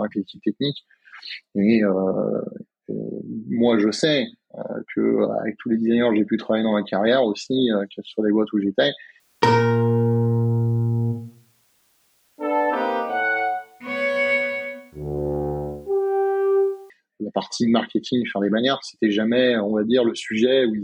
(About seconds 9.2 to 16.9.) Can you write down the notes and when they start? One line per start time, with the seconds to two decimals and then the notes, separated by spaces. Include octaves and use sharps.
9.43 A#2 A#4
12.40 B3 D4 A4
12.71 A#3 C4 D#4 G4 B4
13.08 A2 F#5
13.83 B3 C#5
14.95 D2
15.89 G4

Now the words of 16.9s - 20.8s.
la partie marketing, faire des bannières, c'était jamais, on va dire, le sujet où ils